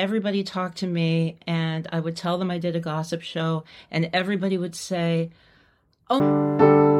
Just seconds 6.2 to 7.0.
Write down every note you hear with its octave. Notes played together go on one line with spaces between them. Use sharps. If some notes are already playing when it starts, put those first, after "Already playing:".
Already playing: D3 G3 D4
D3 G3 D4 A4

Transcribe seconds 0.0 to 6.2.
everybody talked to me and I would tell them I did a gossip show and everybody would say, "Oh